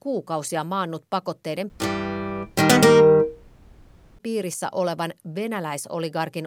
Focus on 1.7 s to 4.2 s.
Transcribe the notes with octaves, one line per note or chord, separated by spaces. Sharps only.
G2 E3 G3
G2 D#3 G3
B3 B4
A#3 A#4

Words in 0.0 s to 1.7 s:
kuukausia maannut pakotteiden